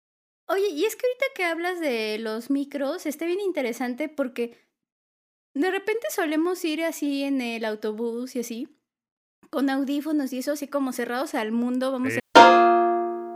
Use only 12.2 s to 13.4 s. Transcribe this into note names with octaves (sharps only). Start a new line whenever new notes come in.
A#3 F4 G#4 C5